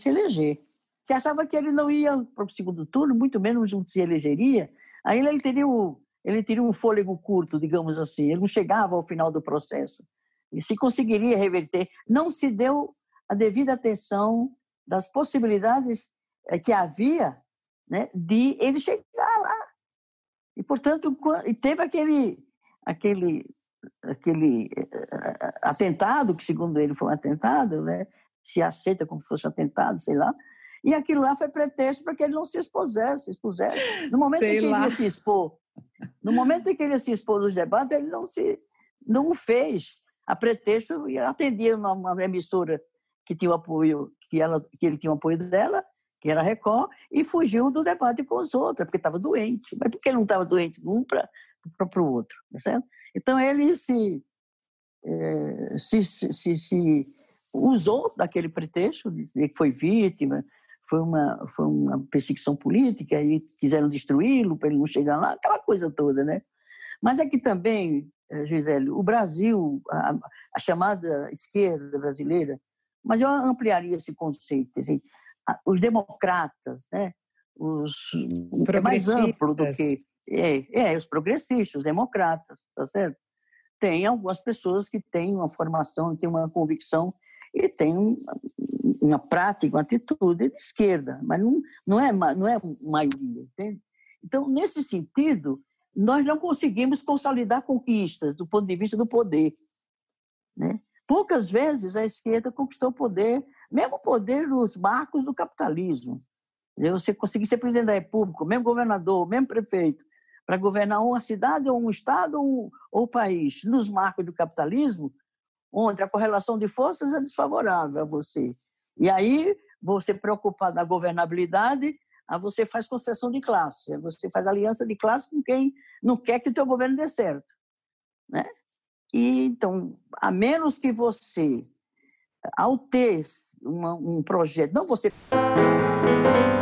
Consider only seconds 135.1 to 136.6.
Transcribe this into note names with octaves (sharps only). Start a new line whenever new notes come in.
A2 C4
E3 G#3 B3
A2
E3 G#3 B3
G2 C4
B3